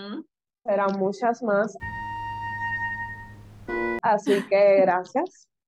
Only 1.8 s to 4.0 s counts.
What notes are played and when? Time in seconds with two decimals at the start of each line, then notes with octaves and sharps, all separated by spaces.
1.82 G#2 A#5
3.68 A#2 B4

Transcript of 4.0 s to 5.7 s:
Así que gracias.